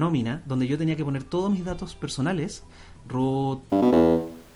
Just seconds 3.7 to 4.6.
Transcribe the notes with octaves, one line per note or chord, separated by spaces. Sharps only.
G2
B2
E2